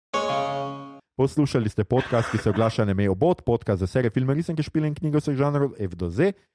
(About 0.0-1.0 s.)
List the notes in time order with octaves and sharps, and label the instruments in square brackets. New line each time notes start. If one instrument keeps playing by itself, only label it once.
[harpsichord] G#3 C#5
C#3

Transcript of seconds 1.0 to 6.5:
Poslušali ste podcast, ki se oglaša na mejo bot, podcast za serije filme, risanke, špile in knjigo vseh žanrov F do Z,